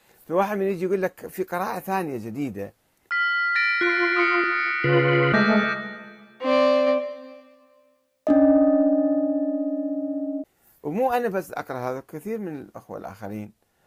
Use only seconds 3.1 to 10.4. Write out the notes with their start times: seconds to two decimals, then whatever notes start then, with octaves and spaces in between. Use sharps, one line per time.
3.11 F6 B6
3.55 A6 A#6 D7
3.81 F4 F#6 D7
4.16 D#6 F6 C#7
4.84 C#3 F4 B4
5.34 G#3 A3 D6 G6 A#6
6.42 C4 D5
8.27 C#4 D4 D#5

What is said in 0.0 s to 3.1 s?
في واحد من يجي يقول لك في قراءة ثانية جديدة.